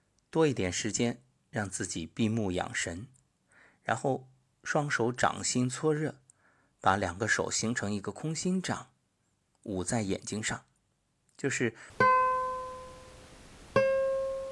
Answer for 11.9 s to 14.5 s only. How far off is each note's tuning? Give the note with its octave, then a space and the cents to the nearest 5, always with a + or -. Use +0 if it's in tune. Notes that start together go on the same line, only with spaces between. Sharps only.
C5 -35
C5 +45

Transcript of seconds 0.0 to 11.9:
多一点时间让自己闭目养神，然后双手掌心搓热，把两个手形成一个空心掌，捂在眼睛上，就是